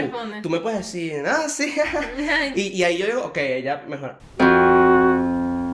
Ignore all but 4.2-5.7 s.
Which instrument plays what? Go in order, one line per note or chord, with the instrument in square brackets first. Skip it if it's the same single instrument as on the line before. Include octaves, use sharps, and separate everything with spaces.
[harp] F2 F3 [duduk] F#4